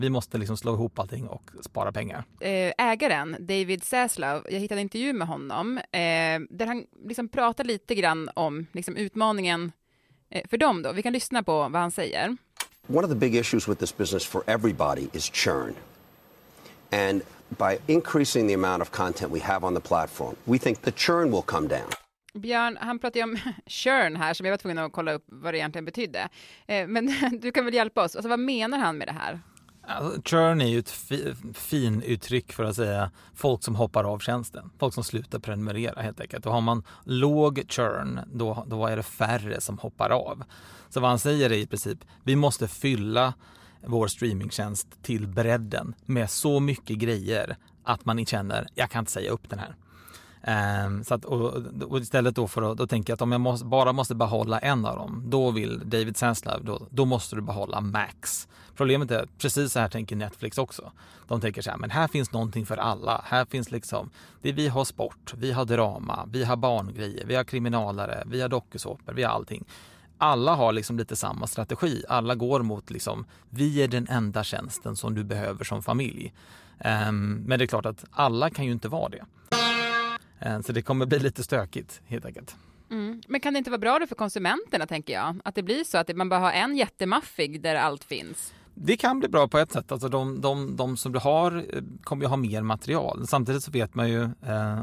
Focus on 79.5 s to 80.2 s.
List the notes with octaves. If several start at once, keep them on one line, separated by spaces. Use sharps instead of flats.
A#3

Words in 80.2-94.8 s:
Ehm, så det kommer bli lite stökigt helt enkelt. Mm. Men kan det inte vara bra då för konsumenterna tänker jag? Att det blir så att man bara har en jättemaffig där allt finns? Det kan bli bra på ett sätt. Alltså de, de, de som du har eh, kommer ju ha mer material. Samtidigt så vet man ju, eh,